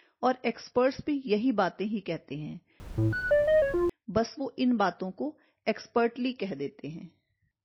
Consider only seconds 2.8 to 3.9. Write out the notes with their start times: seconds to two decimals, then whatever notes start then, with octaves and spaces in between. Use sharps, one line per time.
2.97 A2
3.13 F#6
3.31 D5
3.47 D#5
3.62 C#5
3.74 F4